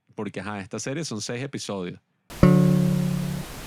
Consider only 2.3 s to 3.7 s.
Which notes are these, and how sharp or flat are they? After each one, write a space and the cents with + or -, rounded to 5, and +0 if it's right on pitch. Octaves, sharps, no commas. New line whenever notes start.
D3 -10 F#3 -40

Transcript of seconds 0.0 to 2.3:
porque, ajá, esta serie son seis episodios